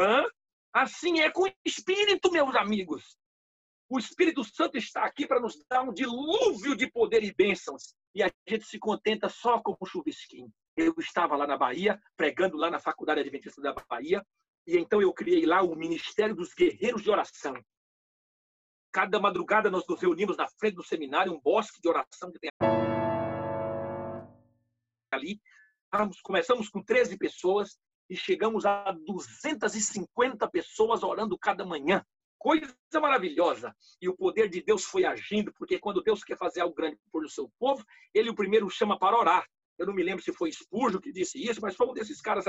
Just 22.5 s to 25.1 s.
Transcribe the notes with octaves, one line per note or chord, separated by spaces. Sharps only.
G1 A#2 E4 C#5 E5 A5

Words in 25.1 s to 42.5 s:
ali. Começamos com 13 pessoas e chegamos a 250 pessoas orando cada manhã. Coisa maravilhosa. E o poder de Deus foi agindo, porque quando Deus quer fazer algo grande por o seu povo, ele o primeiro chama para orar. Eu não me lembro se foi Spurgeon que disse isso, mas foi um desses caras